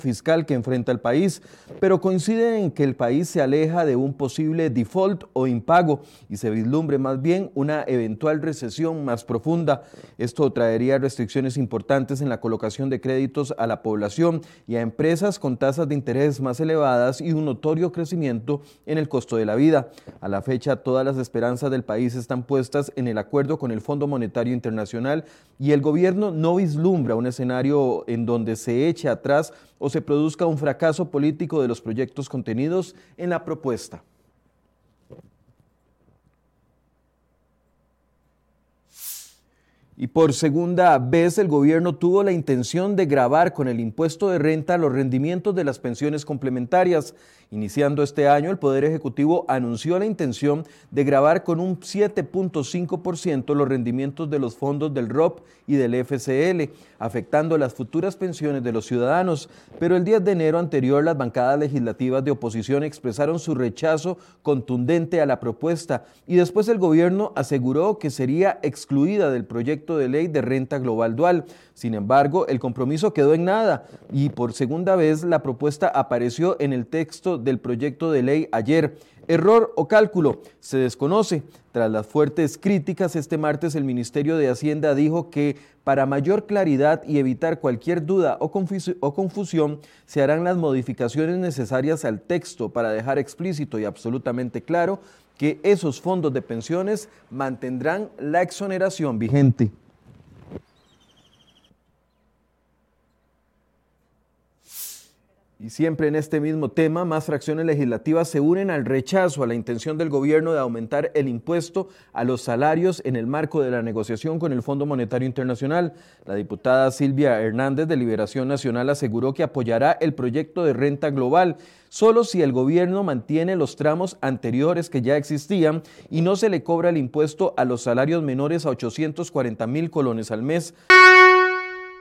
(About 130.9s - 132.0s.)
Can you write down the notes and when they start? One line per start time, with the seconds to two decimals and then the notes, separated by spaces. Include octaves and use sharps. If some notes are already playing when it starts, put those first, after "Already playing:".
Already playing: F#4